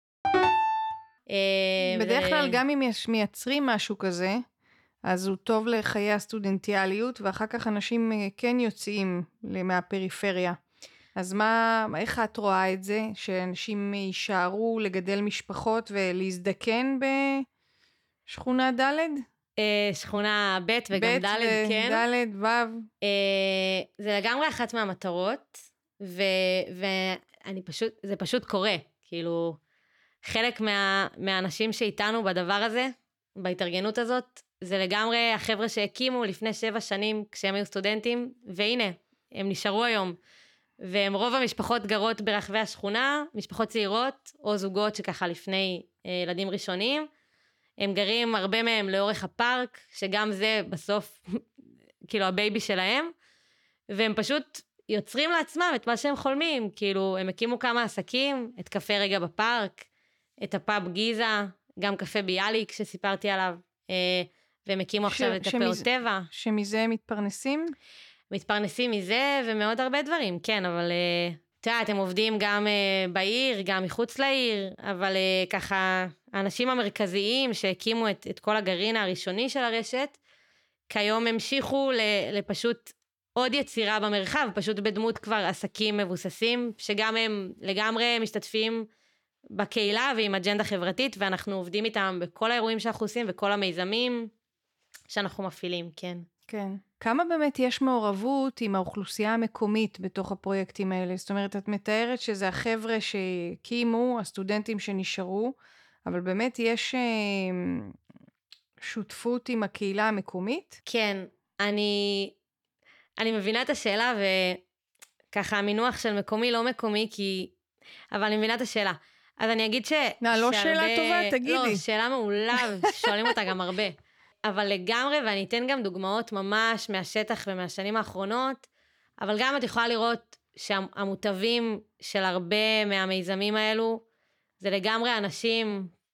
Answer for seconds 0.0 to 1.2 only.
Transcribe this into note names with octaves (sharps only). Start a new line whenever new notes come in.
G5
F#4
A5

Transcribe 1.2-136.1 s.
אה, בדרך ו... כלל, גם אם יש, מייצרים משהו כזה, אז הוא טוב לחיי הסטודנטיאליות, ואחר כך אנשים אה, כן יוצאים מהפריפריה. אז מה, איך את רואה את זה, שאנשים יישארו לגדל משפחות ולהזדקן בשכונה ד'? אה, שכונה ב' וגם ד', כן. ב', ו'. אה, זה לגמרי אחת מהמטרות, ואני פשוט, זה פשוט קורה, כאילו, חלק מה, מהאנשים שאיתנו בדבר הזה, בהתארגנות הזאת, זה לגמרי החבר'ה שהקימו לפני שבע שנים כשהם היו סטודנטים, והנה, הם נשארו היום. והם רוב המשפחות גרות ברחבי השכונה, משפחות צעירות או זוגות שככה לפני אה, ילדים ראשונים. הם גרים הרבה מהם לאורך הפארק, שגם זה בסוף כאילו הבייבי שלהם, והם פשוט יוצרים לעצמם את מה שהם חולמים, כאילו הם הקימו כמה עסקים, את קפה רגע בפארק, את הפאב גיזה, גם קפה ביאליק שסיפרתי עליו, אה, והם הקימו ש- עכשיו את הפאות טבע. שמזה הם מתפרנסים? מתפרנסים מזה ומעוד הרבה דברים, כן, אבל אה, את יודעת, הם עובדים גם אה, בעיר, גם מחוץ לעיר, אבל אה, ככה, האנשים המרכזיים שהקימו את, את כל הגרעין הראשוני של הרשת, כיום המשיכו לפשוט עוד יצירה במרחב, פשוט בדמות כבר עסקים מבוססים, שגם הם לגמרי משתתפים בקהילה ועם אג'נדה חברתית, ואנחנו עובדים איתם בכל האירועים שאנחנו עושים וכל המיזמים שאנחנו מפעילים, כן. כן. כמה באמת יש מעורבות עם האוכלוסייה המקומית בתוך הפרויקטים האלה? זאת אומרת, את מתארת שזה החבר'ה שהקימו, הסטודנטים שנשארו, אבל באמת יש אה, שותפות עם הקהילה המקומית? כן, אני, אני מבינה את השאלה וככה המינוח של מקומי לא מקומי כי, אבל אני מבינה את השאלה. אז אני אגיד ש... לא, לא שאלה טובה, תגידי. לא, שאלה מעולה, שואלים אותה גם הרבה. אבל לגמרי, ואני אתן גם דוגמאות ממש מהשטח ומהשנים האחרונות, אבל גם את יכולה לראות שהמוטבים של הרבה מהמיזמים האלו, זה לגמרי אנשים